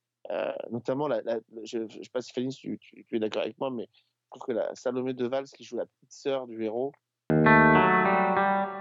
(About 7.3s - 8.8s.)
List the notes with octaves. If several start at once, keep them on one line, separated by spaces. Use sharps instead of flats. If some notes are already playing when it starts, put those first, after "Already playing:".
Already playing: D#2
A3
F#3
G3
G3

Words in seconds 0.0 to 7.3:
Euh, notamment, la, la- je ne sais pas si Fanny, tu, es d'accord avec moi, mais je trouve que la Salomé de Valls, qui joue la petite sœur du héros,